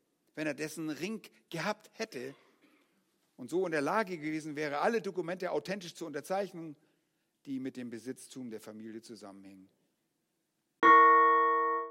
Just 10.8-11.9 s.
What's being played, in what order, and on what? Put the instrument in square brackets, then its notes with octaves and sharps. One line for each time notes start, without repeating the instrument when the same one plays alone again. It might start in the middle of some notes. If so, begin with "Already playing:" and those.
[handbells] E4 A#4 C#6 A#6